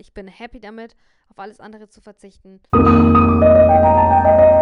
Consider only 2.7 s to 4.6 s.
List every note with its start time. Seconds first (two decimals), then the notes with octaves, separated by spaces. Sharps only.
2.73 F2 D#3 A#3 D#6
2.86 D#6
3.00 D#6
3.15 D#6
3.28 D6
3.42 D#5
3.55 D#5
3.69 G5
3.83 A#5
3.97 A5
4.11 G5
4.25 D#5
4.38 D#5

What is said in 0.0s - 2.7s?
Ich bin happy damit, auf alles andere zu verzichten,